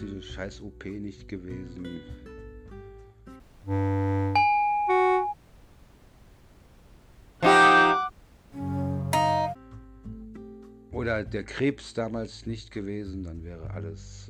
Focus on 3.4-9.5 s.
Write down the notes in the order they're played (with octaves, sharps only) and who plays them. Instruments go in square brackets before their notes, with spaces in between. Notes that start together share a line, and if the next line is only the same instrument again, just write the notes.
[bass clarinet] G2
[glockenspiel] G#5
[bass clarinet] F#4
[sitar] F3 D#4 G4 [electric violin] F#5 D6
[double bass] F#2 C#3 [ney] C#4
[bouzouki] D#4 [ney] F5